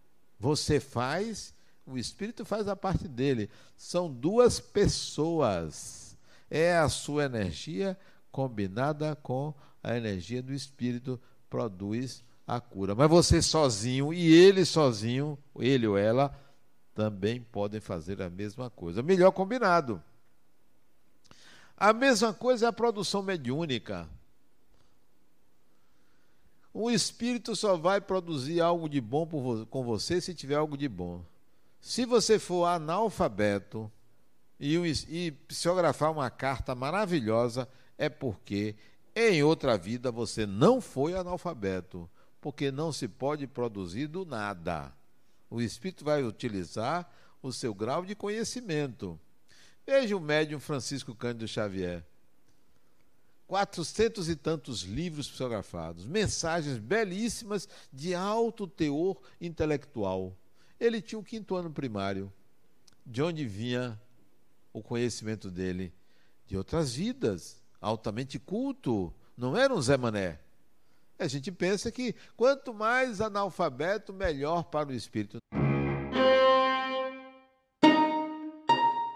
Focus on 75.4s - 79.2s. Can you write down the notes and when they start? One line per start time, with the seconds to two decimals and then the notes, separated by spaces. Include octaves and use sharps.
75.52 C#2
76.13 C4
77.83 D#4 A#5
78.69 A#5